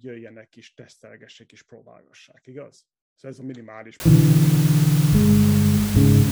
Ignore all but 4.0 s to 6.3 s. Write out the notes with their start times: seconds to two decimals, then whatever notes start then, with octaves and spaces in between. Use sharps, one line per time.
4.05 B2 D3 E3
5.13 G1 G#3
5.94 G#1 G#2 C#3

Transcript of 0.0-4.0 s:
jöjjenek is, tesztelgessék és próbálgassák, igaz? Szóval ez a minimális,